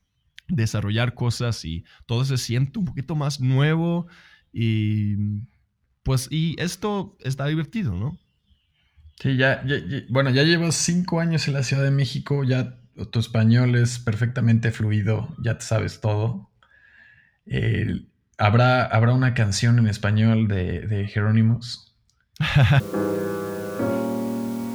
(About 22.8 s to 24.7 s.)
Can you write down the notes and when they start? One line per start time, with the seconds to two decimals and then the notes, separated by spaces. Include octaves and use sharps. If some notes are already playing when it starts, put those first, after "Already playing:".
Already playing: G#2 E3 G3
22.93 G#2 E3 G3
23.79 A#2 G3 A#3 C#4 F4